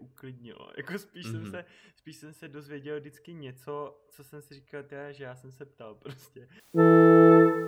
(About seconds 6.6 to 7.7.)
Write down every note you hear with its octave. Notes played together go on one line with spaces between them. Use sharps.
E3 A4